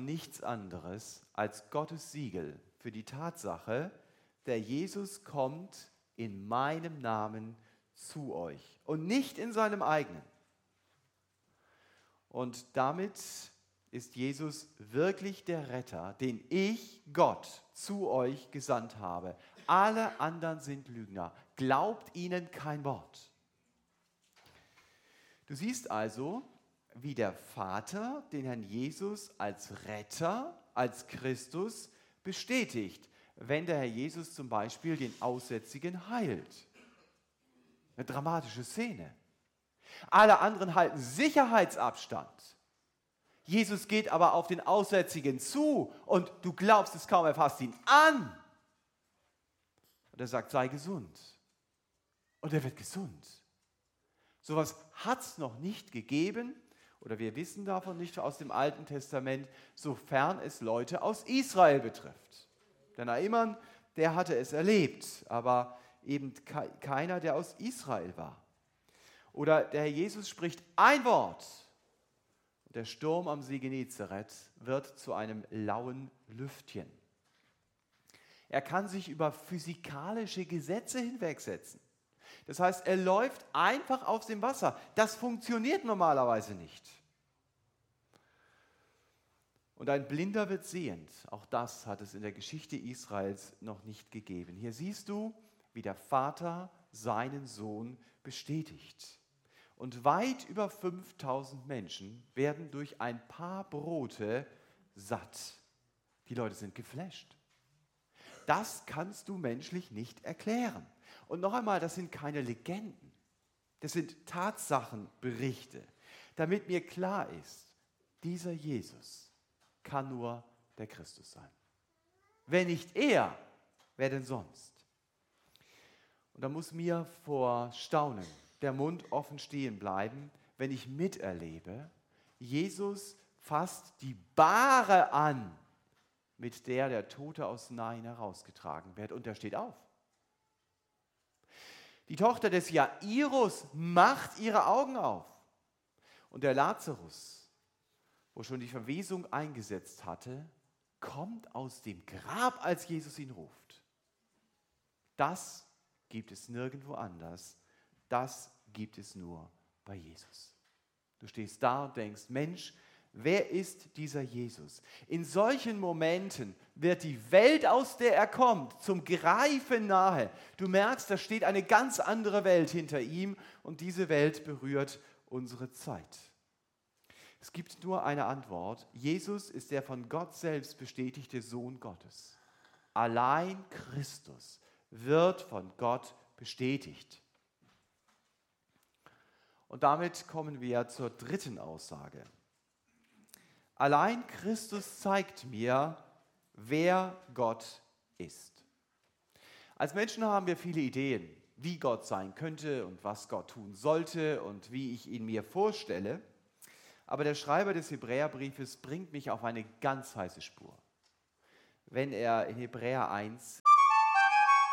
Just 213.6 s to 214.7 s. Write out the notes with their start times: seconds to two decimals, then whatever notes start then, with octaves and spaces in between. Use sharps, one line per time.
213.66 D6
213.77 C#6
213.89 A5
214.14 G5
214.30 G#5
214.47 C#6